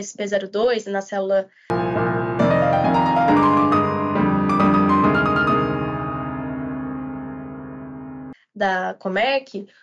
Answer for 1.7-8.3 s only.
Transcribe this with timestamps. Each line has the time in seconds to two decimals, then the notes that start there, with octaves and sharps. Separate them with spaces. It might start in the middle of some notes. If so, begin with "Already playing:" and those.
Already playing: C2 A#2 F3 G#5
1.95 C2 A#2 F3
2.39 F2 C3 D#3 D5
2.50 D#5
2.62 F5
2.73 G5
2.84 F2 C3 D#3 G#5
2.94 A#5
3.06 A#5
3.16 F5
3.28 G2 D3 G#3 A#5
3.37 D6
3.43 C6
3.57 D6
3.71 G2 D3 G#3 D#6
4.15 F2 D3 G3
4.49 D6
4.60 F2 D3 G3 D#6
4.74 D#6
4.89 C6
5.03 D2 C3 D#3 G#3 D#6
5.15 F6
5.26 D#6
5.36 F6
5.47 C3 D#3 G#3 D#6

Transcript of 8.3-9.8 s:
da Comerc,